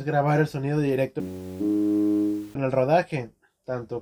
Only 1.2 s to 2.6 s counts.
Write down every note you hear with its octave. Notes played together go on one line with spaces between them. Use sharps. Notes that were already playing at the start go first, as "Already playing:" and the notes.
Already playing: F#2
G#2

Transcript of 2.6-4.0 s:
en el rodaje, tanto